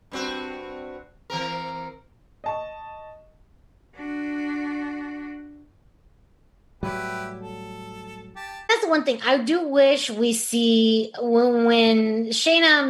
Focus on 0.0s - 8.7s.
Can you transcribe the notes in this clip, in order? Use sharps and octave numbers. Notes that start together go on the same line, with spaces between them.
G2 C4 F#4
E3 C4 A#4
D#5 A5 C#6
D4 F#4
A2 F#3 G3 E4 G4 B4
A4
G4 A5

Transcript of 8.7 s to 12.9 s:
that's the one thing I do wish we see when, when Shayna